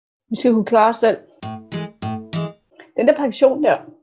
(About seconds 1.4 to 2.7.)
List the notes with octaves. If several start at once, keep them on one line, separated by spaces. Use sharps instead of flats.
A2
E3 G#3
A2
E3 G#3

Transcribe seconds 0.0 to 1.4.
Vi skal kunne klare selv.